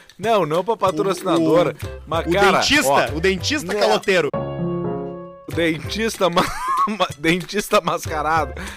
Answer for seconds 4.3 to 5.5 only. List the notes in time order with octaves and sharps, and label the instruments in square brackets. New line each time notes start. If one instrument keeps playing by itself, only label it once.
[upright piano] C#2 C#5
F3
C#3